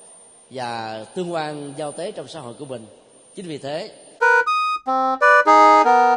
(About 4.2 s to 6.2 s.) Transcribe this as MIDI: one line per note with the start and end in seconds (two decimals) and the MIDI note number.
4.21 4.40 70
4.21 4.40 71
4.47 4.75 87
4.87 5.14 60
5.21 5.40 71
5.21 5.40 74
5.46 5.82 63
5.46 5.82 68
5.85 6.14 59
5.85 6.14 70